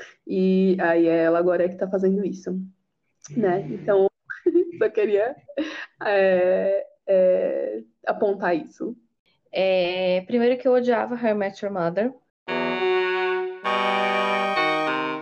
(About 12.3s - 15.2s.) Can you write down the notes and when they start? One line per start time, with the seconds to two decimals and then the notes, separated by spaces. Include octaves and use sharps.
12.48 E2 F#3
12.80 F#4
13.65 B2 G3 D#5 G5 C#6
14.56 D#3 F#4
14.87 C3